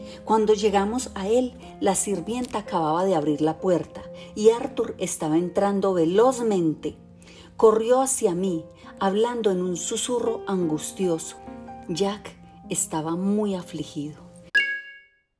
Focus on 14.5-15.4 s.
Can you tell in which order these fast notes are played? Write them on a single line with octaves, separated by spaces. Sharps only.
G#6 F7 C#7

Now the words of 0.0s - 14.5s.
Cuando llegamos a él, la sirvienta acababa de abrir la puerta y Arthur estaba entrando velozmente. Corrió hacia mí, hablando en un susurro angustioso. Jack estaba muy afligido.